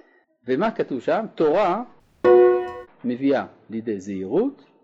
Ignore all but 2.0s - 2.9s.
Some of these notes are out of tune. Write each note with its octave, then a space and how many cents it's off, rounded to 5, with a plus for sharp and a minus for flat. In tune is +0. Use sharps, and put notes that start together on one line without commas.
F#4 -35 B4 -10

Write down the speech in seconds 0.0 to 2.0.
ומה כתוב שם? תורה